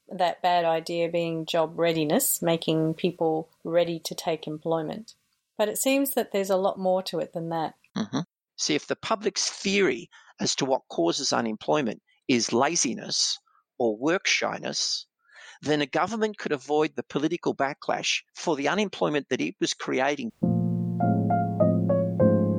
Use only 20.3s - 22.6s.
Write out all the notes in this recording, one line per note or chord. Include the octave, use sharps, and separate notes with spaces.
A#2 F3 A3
A2 F3 G#3 C4 F5
F5
A2 F3 G#3 C4 D#5
C#5
G#2 F3 A3 C#4 C5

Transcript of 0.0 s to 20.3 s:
That bad idea being job readiness, making people ready to take employment. But it seems that there's a lot more to it than that. Mm-hmm. See, if the public's theory as to what causes unemployment is laziness or work shyness, then a government could avoid the political backlash for the unemployment that it was creating